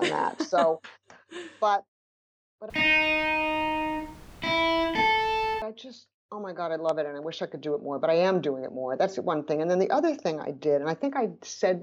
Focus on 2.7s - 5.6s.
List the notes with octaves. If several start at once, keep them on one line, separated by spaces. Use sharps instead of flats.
D#4
E4
A4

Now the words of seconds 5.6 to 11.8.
I just oh my god, I love it and I wish I could do it more, but I am doing it more. That's one thing. And then the other thing I did, and I think I said